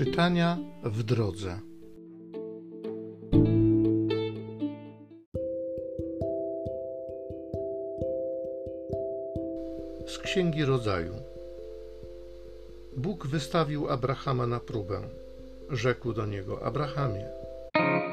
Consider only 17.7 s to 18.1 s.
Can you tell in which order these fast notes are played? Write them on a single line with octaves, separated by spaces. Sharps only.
D#4 F3 C#3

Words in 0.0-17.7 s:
Czytania w drodze. Z Księgi Rodzaju. Bóg wystawił Abrahama na próbę. Rzekł do niego: Abrahamie.